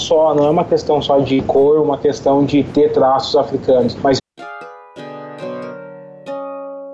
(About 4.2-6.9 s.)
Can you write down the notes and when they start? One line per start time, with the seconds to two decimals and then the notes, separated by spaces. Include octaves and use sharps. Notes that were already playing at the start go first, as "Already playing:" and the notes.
4.38 G#4 D5 F5 G5
4.61 B4
4.96 B2 D3 G#4 G5
5.38 B2 F#3 C5 G5
5.62 A#4
6.26 C#4 D#5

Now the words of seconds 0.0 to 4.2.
só, não é uma questão só de cor, uma questão de ter traços africanos, mas